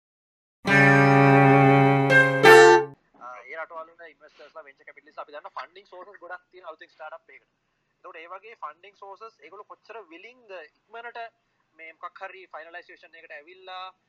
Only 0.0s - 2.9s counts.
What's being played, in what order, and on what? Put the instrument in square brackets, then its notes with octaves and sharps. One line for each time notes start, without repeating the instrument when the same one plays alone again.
[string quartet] C#3 [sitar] G3
[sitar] C5
F4 G4 A4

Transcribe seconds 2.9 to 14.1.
ඒ රටවල ඉන්වස්ටර්ස්ලා වෙන්චර් කැපිටලිස්ට්ලා අපි දන්න ෆන්ඩින් සෝර්සස් ගොඩක් තියෙන අලුතින් ස්ටාර්ට්අප් එකකට. ඒකට ඒ වගේ ෆන්ඩින් සෝර්සස් ඒගොල්ලෝ කොච්චර විලින්ග්ද ඉක්මනට මේ මොකක් හරි ෆයිනලයිසේෂන් එකකට ඇවිල්ලා